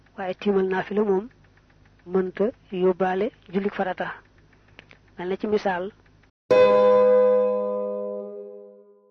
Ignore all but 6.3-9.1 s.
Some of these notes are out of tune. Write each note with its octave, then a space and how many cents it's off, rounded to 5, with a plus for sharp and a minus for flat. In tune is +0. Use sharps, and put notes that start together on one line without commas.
G#3 -30 B4 +35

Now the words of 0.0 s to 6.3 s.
waaye tiimal naafila moom mënta yóbbaale julli farata. mel na ci misaal